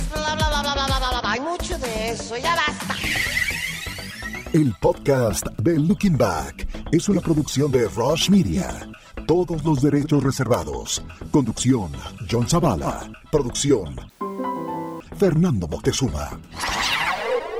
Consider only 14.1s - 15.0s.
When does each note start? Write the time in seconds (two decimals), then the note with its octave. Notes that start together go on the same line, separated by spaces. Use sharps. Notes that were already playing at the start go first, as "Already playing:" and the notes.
14.21 G3 C6
14.38 C4
14.44 B5
14.56 E3
14.68 A5
14.74 E3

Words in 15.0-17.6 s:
Fernando Moctezuma.